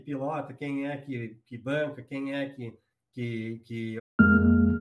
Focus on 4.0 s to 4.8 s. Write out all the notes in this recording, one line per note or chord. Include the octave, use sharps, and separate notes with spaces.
F2 G#3 A#3 F6